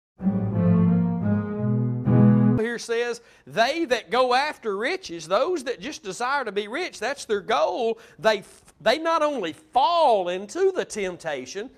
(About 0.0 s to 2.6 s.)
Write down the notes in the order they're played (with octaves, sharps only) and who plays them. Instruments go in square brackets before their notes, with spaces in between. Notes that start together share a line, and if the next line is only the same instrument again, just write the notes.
[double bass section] A1 G#2 F#3 G3
G#2 F3 A3
A#3
G#2 G#3
B2
B2 E3 G#3 B3